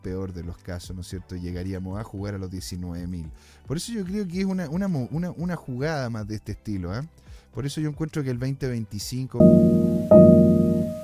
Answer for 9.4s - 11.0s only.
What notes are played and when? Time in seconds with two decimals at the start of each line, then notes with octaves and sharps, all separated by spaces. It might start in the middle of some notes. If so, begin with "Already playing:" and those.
Already playing: G#1 F#2 F3 A#3 D#5
10.11 G#1 F#2 F3 A#3 D#5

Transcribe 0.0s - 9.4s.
peor de los casos, ¿no es cierto? Llegaríamos a jugar a los 19.000. Por eso yo creo que es una, una, una jugada más de este estilo, ¿eh? Por eso yo encuentro que el 2025